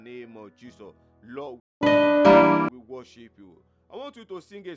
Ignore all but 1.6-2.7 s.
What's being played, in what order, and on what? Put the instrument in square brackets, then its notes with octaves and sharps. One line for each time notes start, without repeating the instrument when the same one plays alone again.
[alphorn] D4 [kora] B4 D#5
[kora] E3 G3 A#3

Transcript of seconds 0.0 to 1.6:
name of Jesus. Lord,